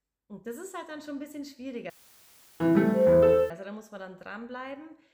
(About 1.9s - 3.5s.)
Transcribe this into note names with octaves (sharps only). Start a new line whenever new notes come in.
E3
G3 A3
C5
E2
A4